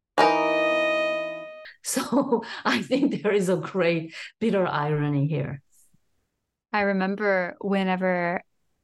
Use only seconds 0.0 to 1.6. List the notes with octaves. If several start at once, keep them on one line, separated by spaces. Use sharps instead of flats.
E3 D#4 A#4 D#5